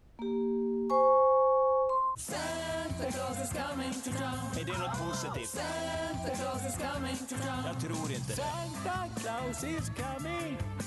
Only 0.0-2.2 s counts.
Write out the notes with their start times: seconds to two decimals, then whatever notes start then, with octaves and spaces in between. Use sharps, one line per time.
0.19 A#3 G4
0.90 C5 G#5 C#6
1.89 C6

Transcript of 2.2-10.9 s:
Santa Claus is coming to town. Är det något positivt? Santa Claus is coming to town. Jag tror inte det. Santa Claus is coming